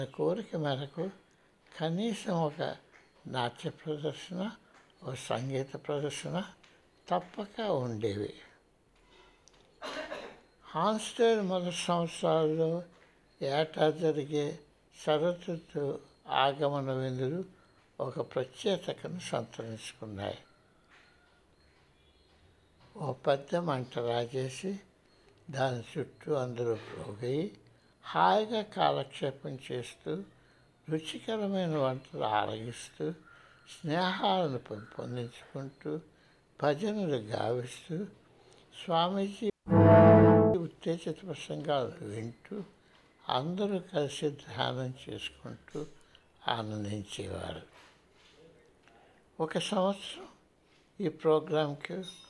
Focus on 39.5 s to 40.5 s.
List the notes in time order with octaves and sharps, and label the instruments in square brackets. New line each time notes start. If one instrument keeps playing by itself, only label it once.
[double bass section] G#2 E3 A3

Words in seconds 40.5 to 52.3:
ఉత్తేజిత ప్రసంగాలు వింటూ అందరూ కలిసి ధ్యానం చేసుకుంటూ ఆనందించేవారు. ఒక సంవత్సరం ఈ ప్రోగ్రాంకి